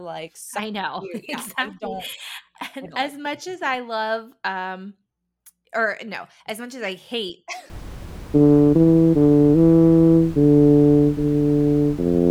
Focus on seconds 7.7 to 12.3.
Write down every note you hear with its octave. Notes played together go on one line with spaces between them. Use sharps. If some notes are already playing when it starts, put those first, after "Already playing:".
D3
E3
D3
E3
D3
D3
F2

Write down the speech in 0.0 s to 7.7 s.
Like I know exactly. I don't, I don't. As much as I love um or no, as much as I hate